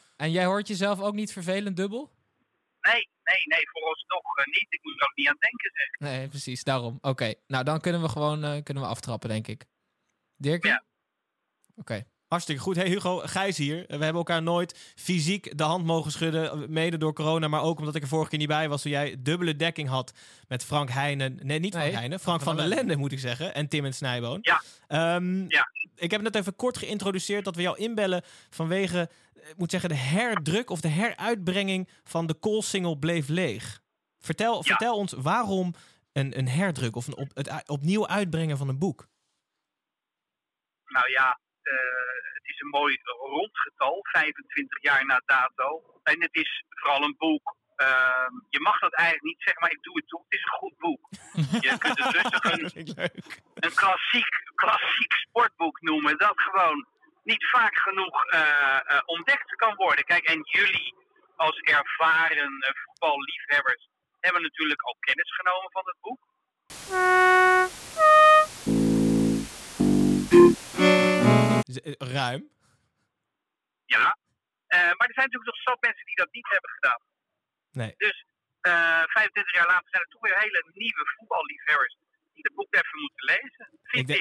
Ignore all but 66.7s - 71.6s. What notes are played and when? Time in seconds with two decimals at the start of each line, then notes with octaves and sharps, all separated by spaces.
66.90 F#4
67.99 D#5
68.66 A1
69.79 G1
70.32 D1 F4
70.76 F#3 D4
71.19 B2 G#3 A3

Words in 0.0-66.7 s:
En jij hoort jezelf ook niet vervelend dubbel? Nee, nee, nee, vooralsnog uh, niet. Ik moet er ook niet aan denken, zeg. Nee, precies. Daarom. Oké. Nou, dan kunnen we gewoon uh, kunnen we aftrappen, denk ik. Dirk? Ja. Oké. Okay. Hartstikke goed. Hey Hugo, Gijs hier. We hebben elkaar nooit fysiek de hand mogen schudden. Mede door corona, maar ook omdat ik er vorige keer niet bij was. Toen jij dubbele dekking had met Frank Heijnen. Nee, niet Frank Nee, Heijnen. Frank van, der Lende, moet ik zeggen. En Tim en Snijboon. Ja. Um, ja. Ik heb net even kort geïntroduceerd dat we jou inbellen vanwege, ik moet zeggen, de herdruk of de heruitbrenging van de Koolsingel bleef leeg. Vertel, Ja. vertel ons waarom een, een herdruk of een op, het opnieuw uitbrengen van een boek. Nou ja, het is een mooi rond getal, 25 jaar na dato. En het is vooral een boek. Uh, je mag dat eigenlijk niet zeggen, maar ik doe het toch. Het is een goed boek. Je kunt het rustig een, een klassiek, klassiek sportboek noemen. Dat gewoon niet vaak genoeg uh, ontdekt kan worden. Kijk, en jullie als ervaren uh, voetballiefhebbers hebben natuurlijk al kennis genomen van het boek.